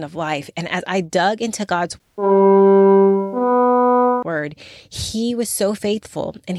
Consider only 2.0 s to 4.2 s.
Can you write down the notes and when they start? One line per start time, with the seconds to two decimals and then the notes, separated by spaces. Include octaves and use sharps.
2.20 G3
3.34 B3